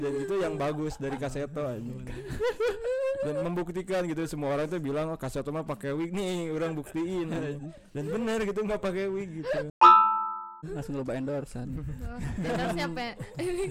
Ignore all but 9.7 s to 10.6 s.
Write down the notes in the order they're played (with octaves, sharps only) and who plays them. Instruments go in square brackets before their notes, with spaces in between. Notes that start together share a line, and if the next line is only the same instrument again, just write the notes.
[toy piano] A5 B5 D#6 E6